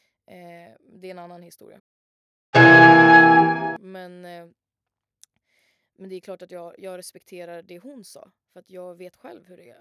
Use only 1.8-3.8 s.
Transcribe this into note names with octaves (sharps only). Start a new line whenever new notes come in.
C3 E3 A#3 G#5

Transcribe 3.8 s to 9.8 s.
Men, eh, men det är klart att jag, jag respekterar det hon sa. För att jag vet själv hur det är.